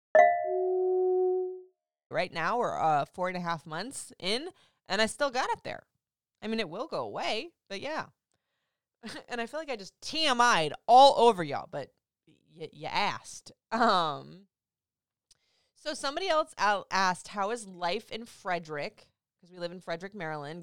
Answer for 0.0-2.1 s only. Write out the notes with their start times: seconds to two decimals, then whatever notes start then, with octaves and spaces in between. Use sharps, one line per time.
0.15 D#5 F5
0.47 F#4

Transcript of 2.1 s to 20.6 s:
Right now, we're uh, four and a half months in, and I still got it there. I mean, it will go away, but yeah. and I feel like I just TMI'd all over y'all, but y- you asked. Um, So somebody else asked, "How is life in Frederick?" Because we live in Frederick, Maryland.